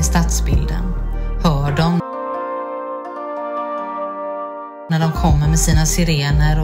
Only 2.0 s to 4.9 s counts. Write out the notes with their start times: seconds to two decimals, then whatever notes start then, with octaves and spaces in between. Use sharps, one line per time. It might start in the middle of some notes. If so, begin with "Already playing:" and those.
Already playing: A#3 C4 C5
2.13 D4
2.34 F4
3.05 F4
3.16 D4 D5
3.36 A#3
3.57 A#3
3.78 G3
3.98 D5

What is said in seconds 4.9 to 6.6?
när de kommer med sina sirener